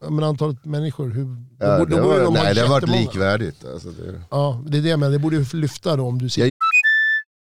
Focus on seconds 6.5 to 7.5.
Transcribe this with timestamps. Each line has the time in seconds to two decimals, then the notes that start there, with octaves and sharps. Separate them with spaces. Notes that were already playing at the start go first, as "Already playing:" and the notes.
6.61 E6
6.72 D#7
6.84 A6